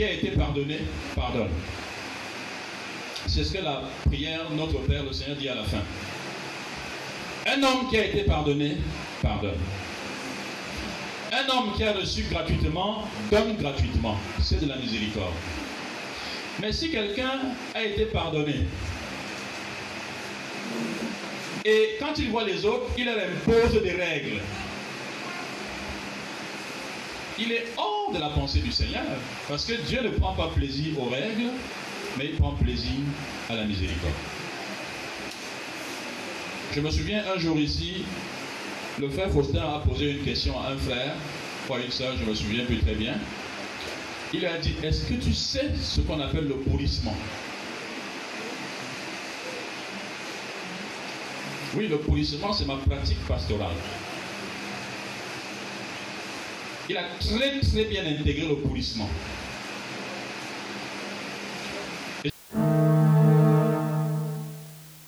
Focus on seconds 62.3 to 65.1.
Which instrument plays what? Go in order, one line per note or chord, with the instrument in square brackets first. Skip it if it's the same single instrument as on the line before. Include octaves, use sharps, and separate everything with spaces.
[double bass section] D#3 A3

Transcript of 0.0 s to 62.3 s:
a été pardonné, pardonne. C'est ce que la prière Notre Père, le Seigneur, dit à la fin. Un homme qui a été pardonné, pardonne. Un homme qui a reçu gratuitement, donne gratuitement. C'est de la miséricorde. Mais si quelqu'un a été pardonné, et quand il voit les autres, il leur impose des règles. Il est hors de la pensée du Seigneur, parce que Dieu ne prend pas plaisir aux règles, mais il prend plaisir à la miséricorde. Je me souviens un jour ici, le frère Faustin a posé une question à un frère, ou une soeur, je me souviens plus très bien. Il a dit, est-ce que tu sais ce qu'on appelle le pourrissement Oui, le pourrissement, c'est ma pratique pastorale. Il a très très bien intégré le pourrissement. Et